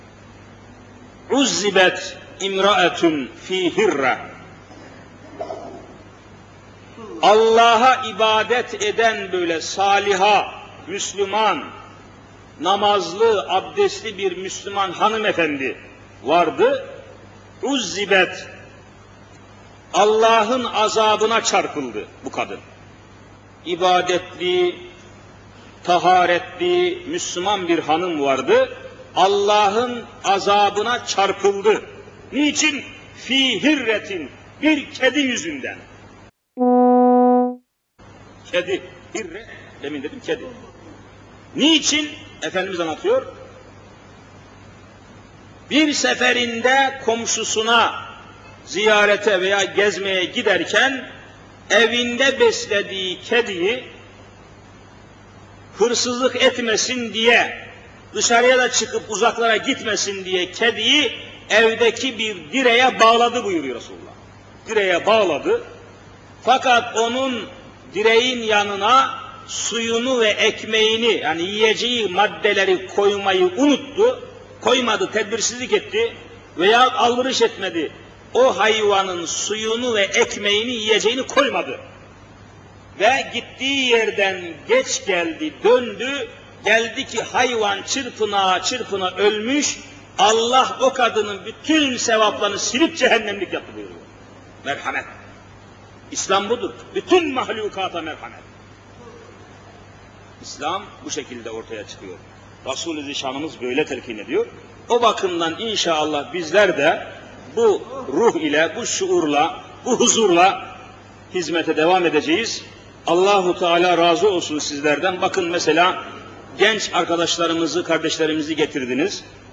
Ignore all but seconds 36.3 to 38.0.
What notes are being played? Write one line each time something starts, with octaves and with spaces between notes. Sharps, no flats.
B3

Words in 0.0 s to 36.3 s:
Uzzibet imraetun fi hirre. Allah'a ibadet eden böyle saliha, Müslüman, namazlı, abdestli bir Müslüman hanımefendi vardı. Uzzibet, Allah'ın azabına çarpıldı bu kadın. İbadetli, taharetli, Müslüman bir hanım vardı. Allah'ın azabına çarpıldı. Niçin? Fi hirretin, bir kedi yüzünden.